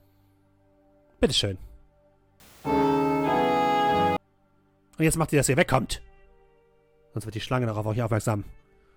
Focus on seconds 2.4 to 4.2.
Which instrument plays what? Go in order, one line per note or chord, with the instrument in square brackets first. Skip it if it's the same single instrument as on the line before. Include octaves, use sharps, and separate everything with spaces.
[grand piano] D#2 C#3 G#3 D#4 [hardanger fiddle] A4
[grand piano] C#3 F#3 B3 E4 [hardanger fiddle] G#4
[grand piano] F#2 E3 G#3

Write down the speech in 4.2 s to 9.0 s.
Und jetzt macht ihr, dass ihr wegkommt. Sonst wird die Schlange noch auf euch aufmerksam.